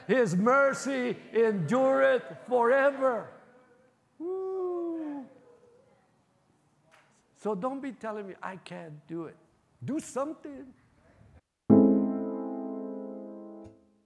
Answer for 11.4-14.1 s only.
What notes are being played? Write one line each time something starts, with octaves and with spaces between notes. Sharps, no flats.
G#3 C4 C#4 E4 A4